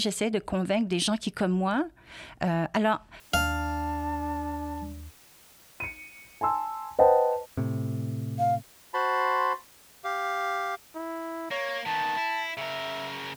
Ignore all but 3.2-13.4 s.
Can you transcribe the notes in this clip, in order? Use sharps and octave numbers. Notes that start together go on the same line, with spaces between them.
D#2 D4 F5 A5
C#7 D#7
G#5 A5 C6 E6
B4 C5 D#5 F#5 G5 A5
A2 C3
F5
F#4 C5 A5 B5 C6
G4 F5
E4
A#3 C#5
D#3 B3 A5
E4
C#3 A#4 E5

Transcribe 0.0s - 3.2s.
j'essayais de convaincre des gens qui comme moi. alors,